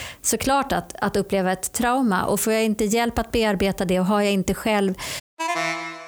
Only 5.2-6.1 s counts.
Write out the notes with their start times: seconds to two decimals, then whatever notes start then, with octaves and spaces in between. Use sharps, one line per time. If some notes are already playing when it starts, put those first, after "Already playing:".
5.40 E4
5.48 F4
5.55 E3